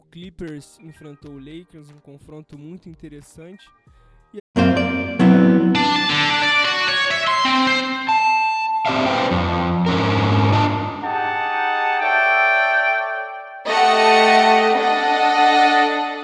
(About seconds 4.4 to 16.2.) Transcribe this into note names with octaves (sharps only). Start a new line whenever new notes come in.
F#2 A#3 C4 C5 F5
D5
F#3 B3 C4 E4
D4
A5
D3
D4
D5
F#4
C#5
E5
C6
C4
C5
A5
C4 G4 D5 E5 F5
B4 C5 D5 G5
F2
G#2 C#4 A#4
D4 F4 D5 D#5 A5
D#4 G4 G#4 F#5 A5
A4 C#5 D5 E5 G5
A3 G4 D#5 F#5 A5 C#7
D4 A4 D#5 F#5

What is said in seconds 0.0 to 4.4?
Clippers enfrentou o Lakers, um confronto muito interessante. E